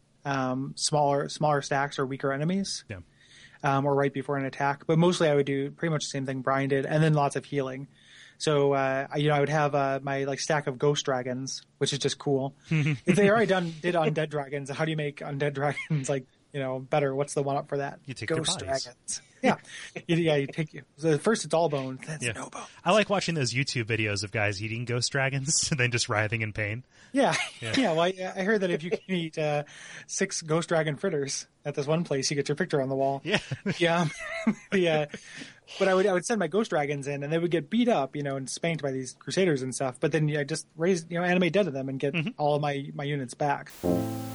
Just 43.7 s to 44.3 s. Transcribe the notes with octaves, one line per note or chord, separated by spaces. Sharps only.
F2 A2 E3 A3 C4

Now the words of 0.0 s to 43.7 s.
um, smaller smaller stacks or weaker enemies, Yeah. um, or right before an attack. But mostly, I would do pretty much the same thing Brian did, and then lots of healing. So uh, I- you know, I would have uh, my like stack of ghost dragons, which is just cool. if they already done did undead dragons, how do you make undead dragons like you know better? What's the one up for that? You take ghost dragons. Yeah, You- yeah. You take you. so first it's all bones, then it's Yeah. no bone. I like watching those YouTube videos of guys eating ghost dragons and then just writhing in pain. Yeah, Yeah. yeah. well, I, I heard that if you can eat uh, six ghost dragon fritters at this one place, you get your picture on the wall. Yeah. yeah. yeah. But I would I would send my ghost dragons in, and they would get beat up, you know, and spanked by these crusaders and stuff. But then yeah, just raise, you know, animate dead of them and get Mm-hmm. all of my my units back.